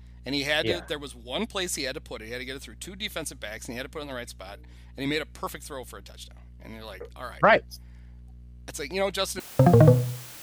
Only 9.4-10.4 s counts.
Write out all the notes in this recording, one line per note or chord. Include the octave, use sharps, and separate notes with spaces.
C3
F3
A#2
D#3
B2